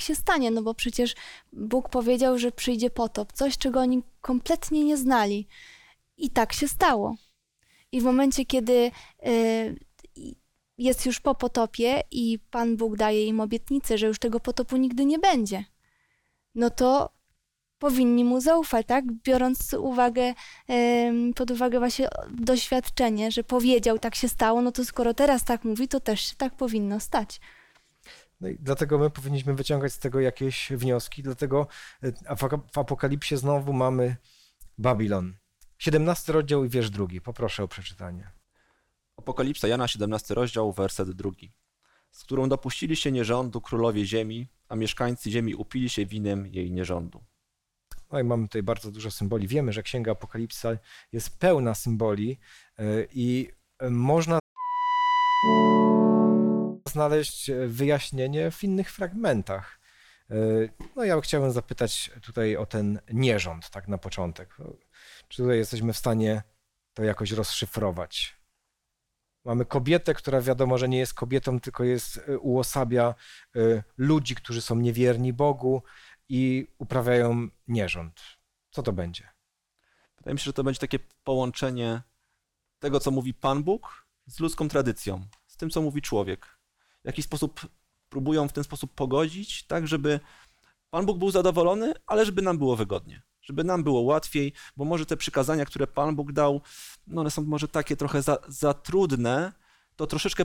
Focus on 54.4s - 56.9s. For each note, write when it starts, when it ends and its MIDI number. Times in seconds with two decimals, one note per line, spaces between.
54.59 56.11 83
55.45 56.72 50
55.45 56.72 54
55.45 56.72 57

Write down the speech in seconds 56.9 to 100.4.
znaleźć y, wyjaśnienie w innych fragmentach. No ja chciałem zapytać tutaj o ten nierząd, tak na początek. Czy tutaj jesteśmy w stanie to jakoś rozszyfrować? Mamy kobietę, która wiadomo, że nie jest kobietą, tylko jest, uosabia ludzi, którzy są niewierni Bogu i uprawiają nierząd. Co to będzie? Wydaje mi się, że to będzie takie połączenie tego, co mówi Pan Bóg, z ludzką tradycją, z tym, co mówi człowiek. W jakiś sposób próbują w ten sposób pogodzić, tak, żeby Pan Bóg był zadowolony, ale żeby nam było wygodnie, żeby nam było łatwiej, bo może te przykazania, które Pan Bóg dał, no one są może takie trochę za, za trudne, to troszeczkę